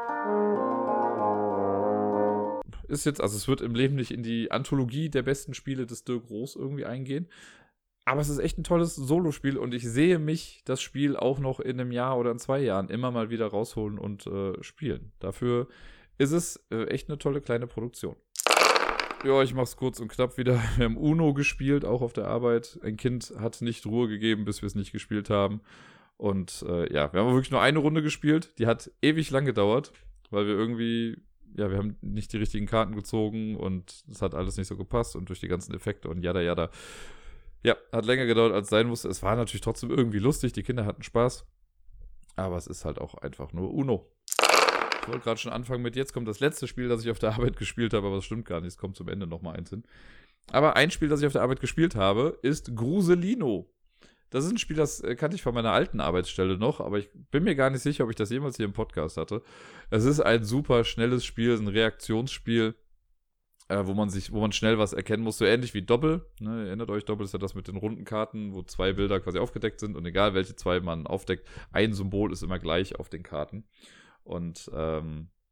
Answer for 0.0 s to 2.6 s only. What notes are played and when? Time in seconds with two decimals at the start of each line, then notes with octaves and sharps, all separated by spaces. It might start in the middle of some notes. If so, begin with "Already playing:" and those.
Already playing: A#3
0.08 D4
0.25 G#3
0.55 A#2 C4
0.71 A#3
0.87 A#2 G#3
1.02 A#3
1.18 G#2 G#3
1.33 G#3
1.50 G2 A#3
1.80 G#2 C4
2.12 G#2 D4
2.28 D#4
2.44 D4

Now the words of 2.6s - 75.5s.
ist jetzt, also es wird im Leben nicht in die Anthologie der besten Spiele des Dirk Roos irgendwie eingehen. Aber es ist echt ein tolles Solospiel und ich sehe mich das Spiel auch noch in einem Jahr oder in zwei Jahren immer mal wieder rausholen und äh, spielen. Dafür ist es äh, echt eine tolle kleine Produktion. Ja, ich mach's kurz und knapp wieder. Wir haben Uno gespielt, auch auf der Arbeit. Ein Kind hat nicht Ruhe gegeben, bis wir es nicht gespielt haben. Und äh, ja, wir haben wirklich nur eine Runde gespielt. Die hat ewig lang gedauert, weil wir irgendwie, ja, wir haben nicht die richtigen Karten gezogen und es hat alles nicht so gepasst und durch die ganzen Effekte und jada jada. Ja, hat länger gedauert, als sein musste. Es war natürlich trotzdem irgendwie lustig. Die Kinder hatten Spaß. Aber es ist halt auch einfach nur Uno. Ich wollte gerade schon anfangen mit, jetzt kommt das letzte Spiel, das ich auf der Arbeit gespielt habe, aber das stimmt gar nicht, es kommt zum Ende nochmal eins hin. Aber ein Spiel, das ich auf der Arbeit gespielt habe, ist Gruselino. Das ist ein Spiel, das äh, kannte ich von meiner alten Arbeitsstelle noch, aber ich bin mir gar nicht sicher, ob ich das jemals hier im Podcast hatte. Es ist ein super schnelles Spiel, ein Reaktionsspiel, äh, wo man sich, wo man schnell was erkennen muss, so ähnlich wie Doppel. Ne? Erinnert euch, Doppel ist ja das mit den runden Karten, wo zwei Bilder quasi aufgedeckt sind und egal welche zwei man aufdeckt, ein Symbol ist immer gleich auf den Karten. Und ähm,